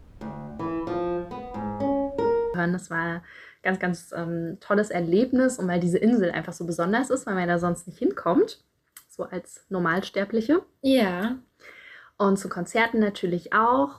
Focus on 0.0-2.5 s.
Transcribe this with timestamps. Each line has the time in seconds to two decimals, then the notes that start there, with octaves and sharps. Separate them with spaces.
0.21 D2
0.59 E3
0.87 F3
1.31 B3
1.54 G#2
1.80 C#4
2.18 A#4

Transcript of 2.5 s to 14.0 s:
hören, das war ganz, ganz ähm, tolles Erlebnis und weil diese Insel einfach so besonders ist, weil man da sonst nicht hinkommt, so als Normalsterbliche. Ja. Und zu Konzerten natürlich auch.